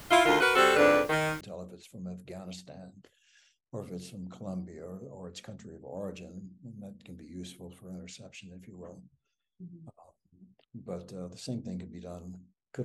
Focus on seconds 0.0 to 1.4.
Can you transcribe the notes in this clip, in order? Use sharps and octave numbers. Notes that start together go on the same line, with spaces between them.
E4 F4
D2 D#3 F4
F#4 A#4 B4
G3 C4 F#4 A4
F2 G#2 D3 D4 B4
D#3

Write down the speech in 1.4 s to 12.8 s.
tell if it's from Afghanistan or if it's from Colombia or, or its country of origin, and that can be useful for interception, if you will. Mhm. But uh, the same thing could be done, could